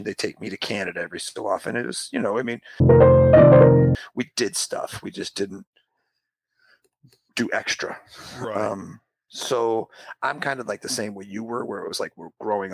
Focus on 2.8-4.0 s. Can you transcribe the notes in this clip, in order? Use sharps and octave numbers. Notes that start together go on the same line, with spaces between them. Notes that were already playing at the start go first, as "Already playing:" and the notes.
Already playing: F1 F2 D#3
A#4
C5
D#5
F1 F2 D#3 D5
C5
A#4